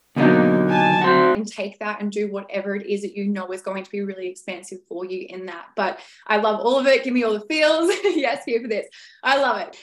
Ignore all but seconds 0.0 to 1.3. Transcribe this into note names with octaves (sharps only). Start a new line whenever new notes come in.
D#2 B2 D3 F#3 A#3 C4 D#4
G#5 A5
C4 F#4 C5